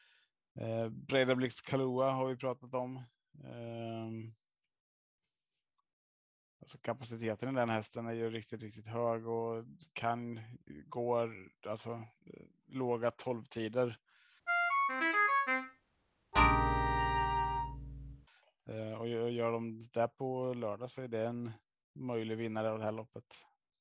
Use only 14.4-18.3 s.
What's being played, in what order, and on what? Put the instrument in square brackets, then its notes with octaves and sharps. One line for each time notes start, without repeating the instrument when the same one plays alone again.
[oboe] F5
C#6
C4
E4
G#4
C#5
C4
[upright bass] A#1 C#3 [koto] G#3 D4 A#4 [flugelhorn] G4 [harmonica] A#5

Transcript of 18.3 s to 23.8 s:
Eh, och gör de det på lördag så är det en möjlig vinnare av det här loppet.